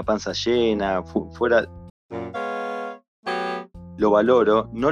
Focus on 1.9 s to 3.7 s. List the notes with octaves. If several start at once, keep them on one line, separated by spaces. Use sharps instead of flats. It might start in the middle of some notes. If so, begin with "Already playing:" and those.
F#2 A#2
G#3 B3 C#5 F5
F#3 A3 B3 F#4 G4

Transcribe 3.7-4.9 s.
lo valoro, no